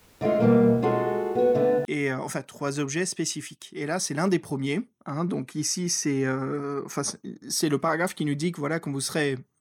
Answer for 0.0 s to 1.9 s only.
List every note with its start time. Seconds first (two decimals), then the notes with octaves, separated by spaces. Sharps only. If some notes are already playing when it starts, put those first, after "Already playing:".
0.21 D3 G#3 A3 F4
0.40 D2 G#2 B2 E3 G3 A#3
0.82 G#3 F4 F#4 G#4 A4
1.35 B3 F#4
1.55 D3 A3 B3